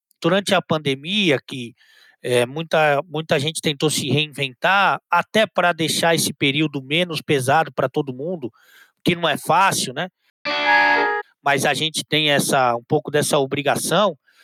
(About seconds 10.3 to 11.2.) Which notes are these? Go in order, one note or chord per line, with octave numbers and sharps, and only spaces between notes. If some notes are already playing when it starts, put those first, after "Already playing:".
D4 F#4
G#5 A#5 G#6
G#4 A#4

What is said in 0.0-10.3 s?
durante a pandemia, que é, muita, muita gente tentou se reinventar, até para deixar esse período menos pesado para todo mundo, que não é fácil, né?